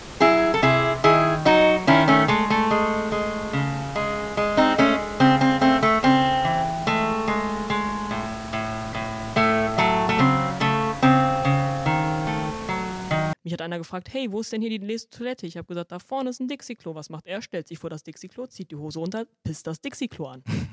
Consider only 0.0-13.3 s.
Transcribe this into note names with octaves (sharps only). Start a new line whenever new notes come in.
F#3 E4 G#4
A4
C3 E4 G#4
D#3 E4 G#4
F#3 D#4 F#4
D#3 C#4 E4
A3 C#4
G#3 A3
A3
G#3
G#3
C#3
G#3
G#3
C4 D#4
G#3 A3 C#4
C#3 C4
C4
A3 C4
A3
C#3 C4
E3
G#3 A3
G#3
G#3
A2
A2
A2
A2 A3
F#3 A3
A3
C#3 C4
C#3 A3
C#3 C4
C#3
D#3
A3
F#3
D#3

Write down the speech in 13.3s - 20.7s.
Mich hat einer gefragt, hey, wo ist denn hier die nächste Toilette? Ich habe gesagt, da vorne ist ein Dixie-Klo. Was macht er? Stellt sich vor das Dixie-Klo, zieht die Hose runter, pisst das Dixie-Klo an.